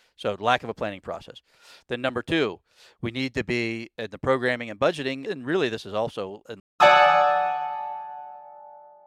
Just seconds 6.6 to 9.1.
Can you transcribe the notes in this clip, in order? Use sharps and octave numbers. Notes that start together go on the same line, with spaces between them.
D5 F#5 G#5 A5 D#6 E6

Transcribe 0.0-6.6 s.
So lack of a planning process. Then number two, we need to be in the programming and budgeting, and really this is also in